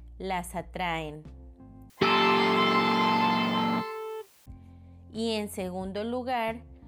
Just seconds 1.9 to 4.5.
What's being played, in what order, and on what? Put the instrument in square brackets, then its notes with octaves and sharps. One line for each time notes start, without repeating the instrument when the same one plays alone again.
[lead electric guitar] F#2 A#2 [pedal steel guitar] G4 E6 [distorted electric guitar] A4 [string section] C6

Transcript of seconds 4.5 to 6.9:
Y en segundo lugar,